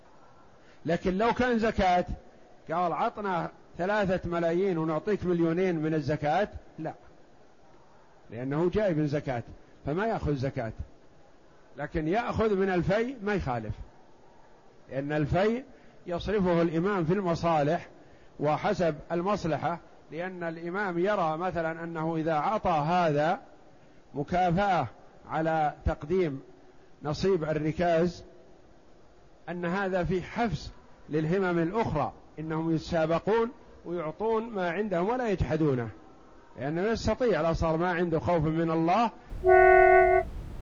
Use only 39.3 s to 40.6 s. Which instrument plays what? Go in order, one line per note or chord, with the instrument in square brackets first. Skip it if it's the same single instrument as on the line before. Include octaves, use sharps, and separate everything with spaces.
[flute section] F#4 E5 F5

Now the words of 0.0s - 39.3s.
لكن لو كان زكاة قال عطنا ثلاثة ملايين ونعطيك مليونين من الزكاة لا. لأنه من زكاة فما يأخذ زكاة. لكن يأخذ من الفي ما يخالف. لأن الفي يصرفه الإمام في المصالح وحسب المصلحة لأن الإمام يرى مثلا أنه إذا أعطى هذا مكافأة على تقديم نصيب الركاز أن هذا في حفز للهمم الأخرى. إنهم يتسابقون ويعطون ما عندهم ولا يجحدونه. لأنه يستطيع لو صار ما عنده خوف من الله